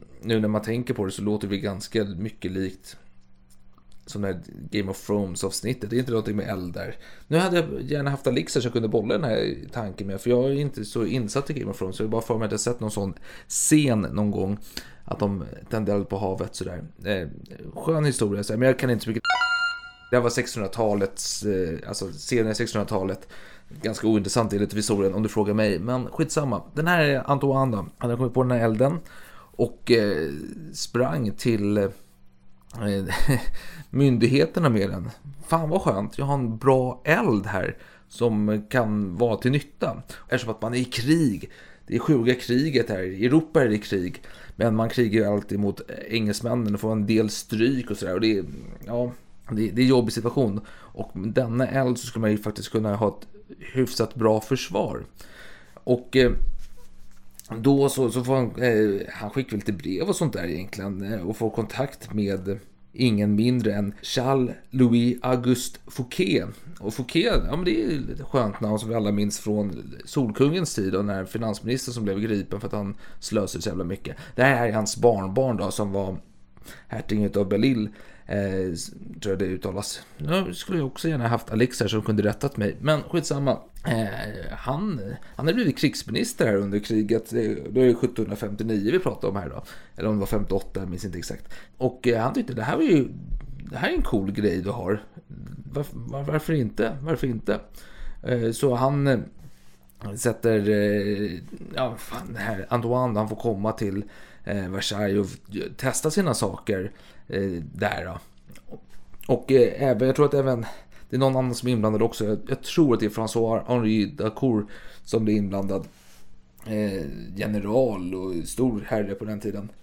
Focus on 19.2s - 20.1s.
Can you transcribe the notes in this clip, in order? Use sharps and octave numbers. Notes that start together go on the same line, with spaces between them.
F6
F#5
B5
F6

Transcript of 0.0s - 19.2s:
nu när man tänker på det så låter det ganska mycket likt som det här Game of Thrones avsnittet. Det är inte någonting med eld där. Nu hade jag gärna haft Alexa så jag kunde bolla den här tanken med. För jag är inte så insatt i Game of Thrones. Så jag bara för mig att jag sett någon sån scen någon gång. Att de tände eld på havet sådär. Eh, skön historia, men jag kan inte så mycket.